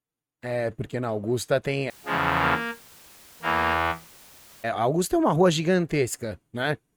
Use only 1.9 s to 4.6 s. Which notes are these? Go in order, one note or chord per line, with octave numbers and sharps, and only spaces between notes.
E2 C#3 F3 G#3
A#3
E2 E3 A#3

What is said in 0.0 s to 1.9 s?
É, porque na Augusta tem.